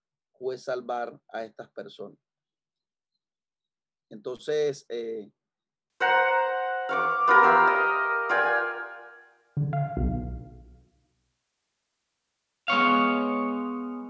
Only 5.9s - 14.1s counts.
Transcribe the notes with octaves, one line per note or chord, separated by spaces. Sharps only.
C5 F#5 A#5
F5 C#6 D6
B3 F4 G4 A#4
E5 F5 G5 C6
D#5
F4 D5 G5 G#5
D3
F5
B1
G#3 B3 C#5 F5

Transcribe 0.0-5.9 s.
fue salvar a estas personas. Entonces, eh,